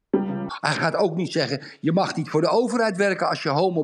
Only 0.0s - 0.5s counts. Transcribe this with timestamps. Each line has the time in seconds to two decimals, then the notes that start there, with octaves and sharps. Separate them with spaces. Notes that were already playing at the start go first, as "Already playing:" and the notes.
0.13 C#2 G3
0.29 C#3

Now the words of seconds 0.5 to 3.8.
Hij gaat ook niet zeggen: je mag niet voor de overheid werken als je homo